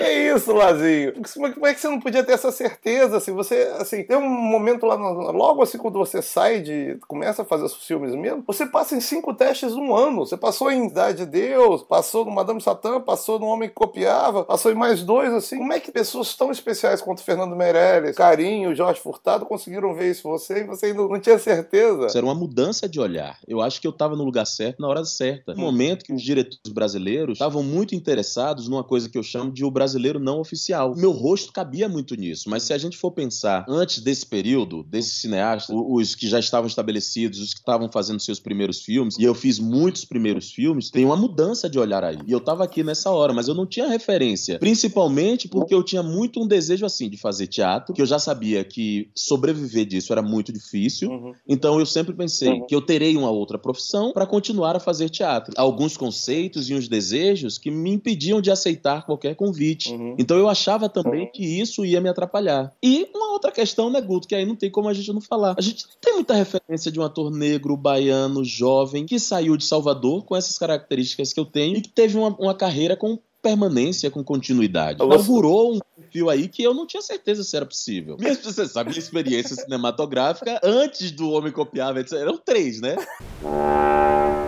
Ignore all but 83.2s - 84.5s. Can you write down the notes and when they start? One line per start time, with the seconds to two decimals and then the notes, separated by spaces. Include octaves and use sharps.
83.43 D2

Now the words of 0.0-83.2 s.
Que isso, Lazinho? Como como é que você não podia ter essa certeza? Assim, você, assim, tem um momento lá, no- logo assim, quando você sai de. começa a fazer os filmes mesmo, você passa em cinco testes num ano. Você passou em Idade de Deus, passou no Madame Satã, passou no Homem que Copiava, passou em mais dois, assim. Como é que pessoas tão especiais quanto Fernando Meirelles, Carinho, Jorge Furtado conseguiram ver isso você e você ainda não tinha certeza? Isso era uma mudança de olhar. Eu acho que eu estava no lugar certo, na hora certa. No momento que os diretores brasileiros estavam muito interessados numa coisa que eu chamo de o brasileiro não oficial. Meu rosto cabia muito nisso, mas se a gente for pensar antes desse período, desses cineastas, os que já estavam estabelecidos, os que estavam fazendo seus primeiros filmes, e eu fiz muitos primeiros filmes, tem uma mudança de olhar aí. E eu tava aqui nessa hora, mas eu não tinha referência. Principalmente porque eu tinha muito um desejo assim de fazer teatro, que eu já sabia que sobreviver disso era muito difícil. Uhum. Então eu sempre pensei que eu terei uma outra profissão para continuar a fazer teatro. Alguns conceitos e uns desejos que me impediam de aceitar qualquer convite. Uhum. Então eu achava também que isso ia me atrapalhar. E uma outra questão, né, Guto, que aí não tem como a gente não falar. A gente não tem muita referência de um ator negro, baiano, jovem, que saiu de Salvador com essas características que eu tenho e que teve uma, uma carreira com permanência, com continuidade. Inaugurou um perfil aí que eu não tinha certeza se era possível. Minha, você sabe, minha experiência cinematográfica antes do Homem Copiava, etc., eram três, né?